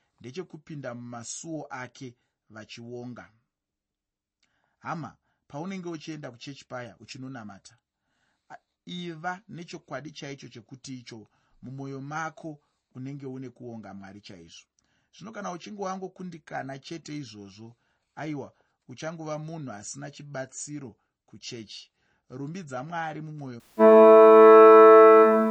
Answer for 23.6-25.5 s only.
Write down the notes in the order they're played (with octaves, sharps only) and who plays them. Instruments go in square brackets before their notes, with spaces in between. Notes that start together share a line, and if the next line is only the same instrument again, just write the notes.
[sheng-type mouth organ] A3 E4